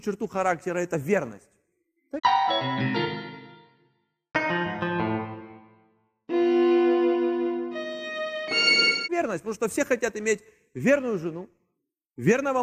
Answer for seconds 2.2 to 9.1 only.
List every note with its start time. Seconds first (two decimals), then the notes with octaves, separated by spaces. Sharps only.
2.25 F#5 G5 A#5 B5
2.47 B3 E4 C#5
2.61 C3
2.78 G#2 C3
2.94 D#3 F4 A4 A#4
4.36 D#4
4.50 F3
4.66 G#2
4.82 F3
5.00 A2
6.31 B3 F4
7.73 D#5
8.50 F6 C#7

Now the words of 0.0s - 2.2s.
черту характера– это верность. Это